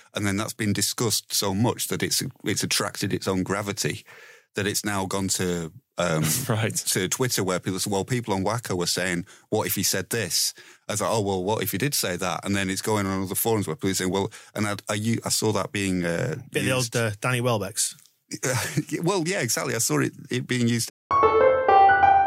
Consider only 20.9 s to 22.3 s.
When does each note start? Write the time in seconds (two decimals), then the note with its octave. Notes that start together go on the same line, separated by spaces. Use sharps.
21.11 C#6
21.23 A4
21.41 C5
21.68 G4
21.89 F#6
22.03 G5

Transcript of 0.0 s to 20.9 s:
and then that's been discussed so much that it's it's attracted its own gravity that it's now gone to um, right to Twitter where people well, people on WACCOE were saying, what if he said this? I was like, oh well, what if he did say that? And then it's going on other forums where people are saying, well, and I, I, I saw that being uh, bit the old uh, Danny Welbeck's. well, yeah, exactly. I saw it, it being used.